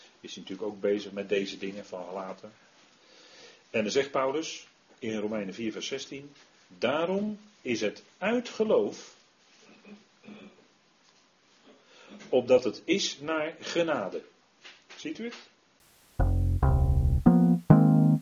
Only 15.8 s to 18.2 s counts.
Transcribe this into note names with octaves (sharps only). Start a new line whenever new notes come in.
F1
D#1 C2
F3 A#3 B3
D#3 G#3 A#3 C4